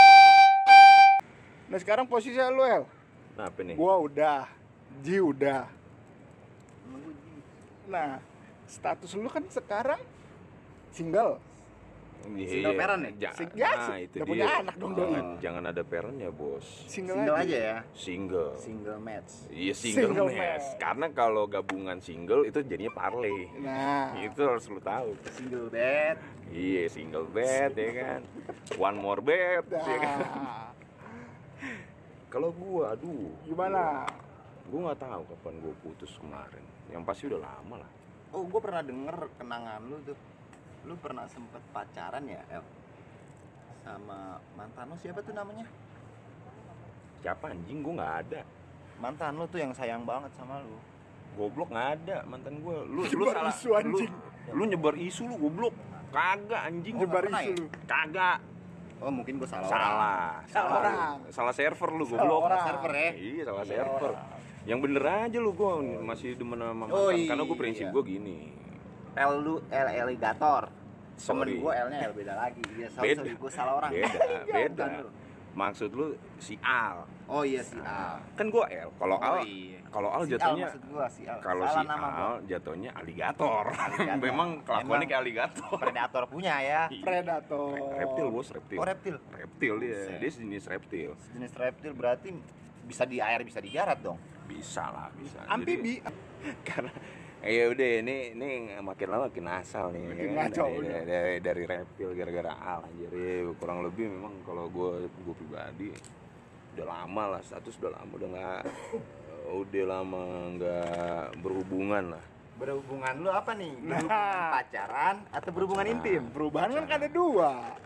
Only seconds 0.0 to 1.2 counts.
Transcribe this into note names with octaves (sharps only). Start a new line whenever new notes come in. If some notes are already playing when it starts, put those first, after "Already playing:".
Already playing: G5
G5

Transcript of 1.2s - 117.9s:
Nah sekarang posisi lu El? Nah apa nih? Gua udah Ji udah. Nah status lu kan sekarang single Iya, Single parent ya? Ja- Sing- ya, nah, sih. itu Udah dia. punya anak dong, doi. jangan, jangan ada parent ya bos single, Single aja ya. single Single match. Iya single, Single match. match. Karena kalau gabungan single itu jadinya parlay. nah Itu harus lu tahu. Single bed. Iya single bet ya kan. One more bet ya kan. nah Kalau gua aduh. gimana Gua nggak tahu kapan gua putus kemarin. Yang pasti udah lama lah. Oh, gue pernah denger kenangan lu tuh. Lu pernah sempet pacaran ya, El? Sama mantan lu siapa tuh namanya? Siapa anjing gua nggak ada. Mantan lu tuh yang sayang banget sama lu. Goblok nggak ada mantan gua. Lu lu Nyebar salah. isu, anjing. Lu, lu nyebar isu lu goblok. Kagak anjing. nyebar pernah isu ya? lu Kagak. Oh, mungkin gue salah. orang. Salah. Salah orang. Salah server lu Salah goblok. orang. Server ya? Iya salah Salah server. orang. Yang bener aja lu gue masih demen sama mantan. Oh, Karena gue iya. prinsip gue gini. L lu L alligator. Temen Sorry. gue L-nya L beda lagi. Iya, sorry, sorry, gue salah orang. Beda, beda. Bukan lu. Maksud lu si Al. Oh iya si Al. Kan gue L. Kalau Oh, Al, iya. kalau Al Si jatuhnya si Al. kalau si nama gua. Al jatuhnya aligator. Alligator. Memang kelakuannya kayak aligator. Predator punya ya. predator Reptil bos, reptil. Oh reptil. Reptil dia. Buset. Dia sejenis reptil. Jenis reptil berarti bisa di air bisa digarat dong. Bisa lah, bisa. amfibi karena ya udah ini ini makin lama makin asal nih Makin kan? ngaco, dari, dari, dari, dari reptil gara-gara al anjir. Ya kurang lebih memang kalau gue gue pribadi udah lama lah status udah lama udah nggak udah lama nggak berhubungan lah. Berhubungan lu apa nih? Berhubungan Nah. pacaran atau berhubungan intim? perubahan kan ada dua.